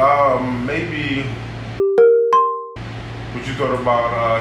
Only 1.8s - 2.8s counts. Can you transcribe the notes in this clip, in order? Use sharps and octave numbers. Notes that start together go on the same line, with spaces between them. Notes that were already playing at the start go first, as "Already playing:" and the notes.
Already playing: G4
A#4
C6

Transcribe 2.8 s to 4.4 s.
what you thought about uh,